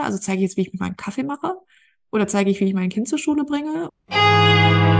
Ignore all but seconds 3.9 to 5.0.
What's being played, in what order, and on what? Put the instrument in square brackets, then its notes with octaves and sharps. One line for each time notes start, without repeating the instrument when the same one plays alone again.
[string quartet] G#2 E3 G#4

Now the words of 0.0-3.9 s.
Also zeige ich jetzt, wie ich mir meinen Kaffee mache? Oder zeige ich, wie ich mein Kind zur Schule bringe?